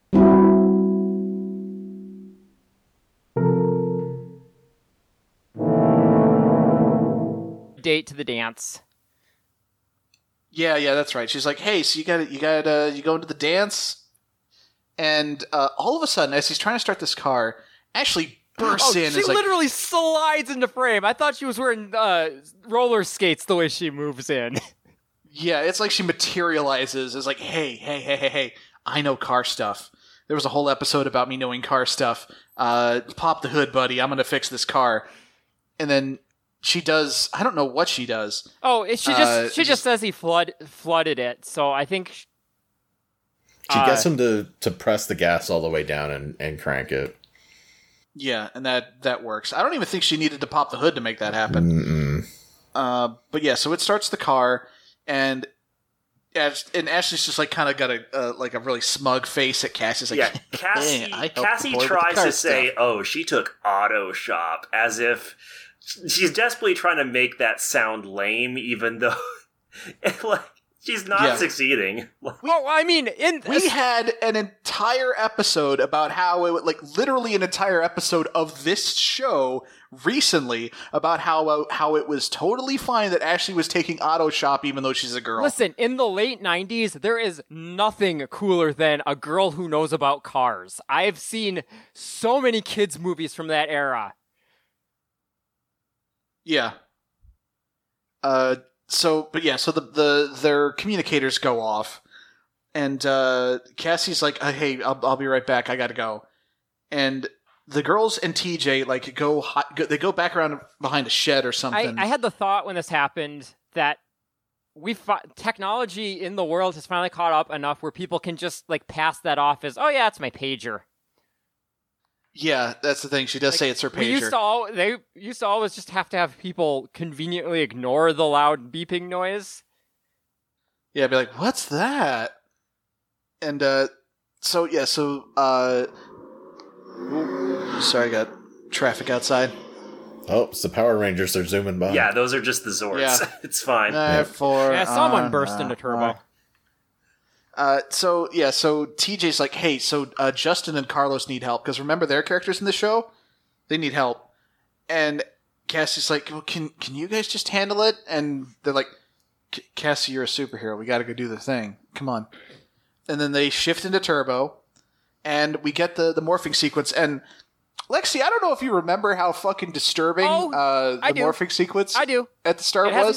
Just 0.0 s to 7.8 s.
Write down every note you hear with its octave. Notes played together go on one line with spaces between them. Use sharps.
G3 C4 E4 F#4
C3 F3 A4 A#4
A2 C3 D#3 E3 A3 A#3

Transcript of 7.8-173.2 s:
date to the dance. Yeah, yeah, that's right. She's like, "Hey, so you got you got to you going to the dance?" And uh, all of a sudden, as he's trying to start this car, Ashley bursts Oh, in. she is like, literally slides into frame. I thought she was wearing uh, roller skates the way she moves in. Yeah, it's like she materializes as like, hey, hey, hey, hey, hey, I know car stuff. There was a whole episode about me knowing car stuff. Uh, pop the hood, buddy. I'm gonna fix this car. And then she does. I don't know what she does. Oh, it- she just Uh, she just, just- says he flood flooded it. So I think She Uh, gets him to, to press the gas all the way down and, and crank it. Yeah, and that that works. I don't even think she needed to pop the hood to make that happen. Mm-mm. Uh, but yeah, so it starts the car, and Ash, and Ashley's just like kind of got a uh, like a really smug face at Cassie's like, yeah, Cassie. I Cassie boy with the tries car to say, stuff." "Oh, she took auto shop," as if she's desperately trying to make that sound lame, even though, like, She's not Yeah. succeeding. well, I mean, in We had an entire episode about how it, like, literally an entire episode of this show recently about how uh, how it was totally fine that Ashley was taking auto shop even though she's a girl. Listen, in the late 90s, there is nothing cooler than a girl who knows about cars. I've seen so many kids' movies from that era. Yeah. Uh. So, but yeah. So the the their communicators go off, and uh, Cassie's like, uh, "Hey, I'll, I'll be right back. I gotta go." And the girls and TJ like go, go they go back around behind a shed or I, something. I had the thought when this happened that we fi- technology in the world has finally caught up enough where people can just like pass that off as, oh yeah, it's my pager. Yeah, that's the thing. She does say it's her We used pager. to all they used to always just have to have people conveniently ignore the loud beeping noise. Yeah, be like, what's that? And uh so yeah, so uh sorry, I got traffic outside. Oh, it's the Power Rangers. They're zooming by. Yeah, those are just the Zords. Yeah. it's fine. Uh, for Yeah, someone uh, burst uh, into turbo. Uh, so yeah, so TJ's like, hey, so uh, Justin and Carlos need help because remember their characters in the show, they need help, and Cassie's like, well, can can you guys just handle it? And they're like, Cassie, you're a superhero. We got to go do the thing. Come on. And then they shift into turbo, and we get the the morphing sequence. And Lexi, I don't know if you remember how fucking disturbing Oh, uh, the I do. morphing sequence I do. at the start It was. hasn't